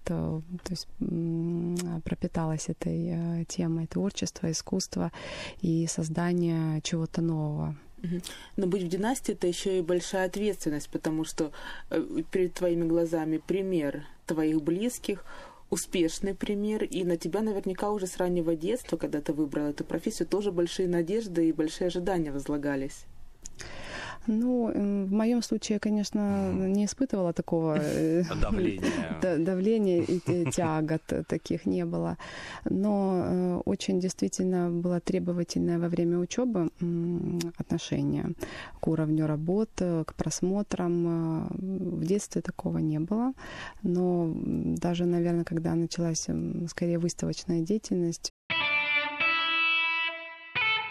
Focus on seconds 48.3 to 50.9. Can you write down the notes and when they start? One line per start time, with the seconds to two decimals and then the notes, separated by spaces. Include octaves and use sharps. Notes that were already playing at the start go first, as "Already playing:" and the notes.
48.52 E4
48.61 D4
49.21 E4
50.57 B4
50.61 A4